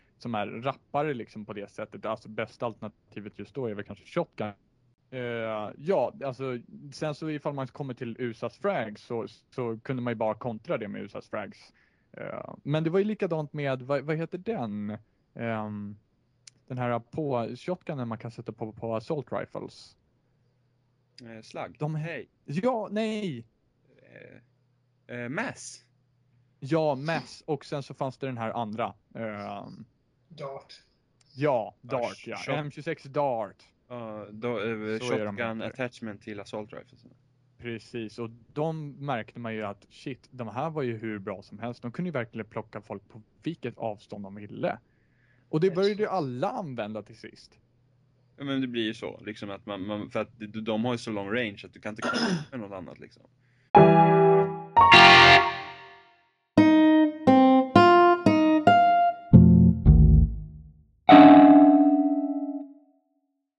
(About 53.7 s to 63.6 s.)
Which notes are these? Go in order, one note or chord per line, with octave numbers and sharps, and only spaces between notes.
E3 G3 G#5
A#5 C#6
F4 G4
D#4
C4
F4
D#4
F5
F2 B2 F3 A3
G#1 D2 D#3
C#4 D4 D#5 E5 F#5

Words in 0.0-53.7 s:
som är rappare liksom på det sättet. Alltså bästa alternativet just då är väl kanske shotgun. Eh, ja, alltså sen så ifall man kommer till USAs frags så, så kunde man ju bara kontra det med USAs frags. Eh, men det var ju likadant med, vad, vad heter den? Ehm, den här på shotgunen man kan sätta på, på assault rifles. Eh, slagg. De- Hej. Ja, nej! Eh, eh, mass. Ja, Mass och sen så fanns det den här andra. ehm, Dart. ja, Dart ja. shot- M26 Dart. Ja, då, eh, shotgun attachment till assault rifles. Precis, och de märkte man ju att shit, de här var ju hur bra som helst. De kunde ju verkligen plocka folk på vilket avstånd de ville. Och det började ju alla använda till sist. Ja, men det blir ju så, liksom att man, man för att de, de har ju så lång range att du kan inte komma med något annat liksom.